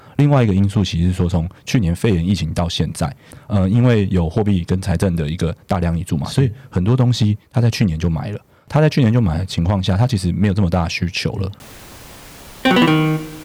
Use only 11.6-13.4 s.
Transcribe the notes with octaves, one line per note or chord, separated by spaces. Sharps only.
C4
F#3
B3
E3
D#3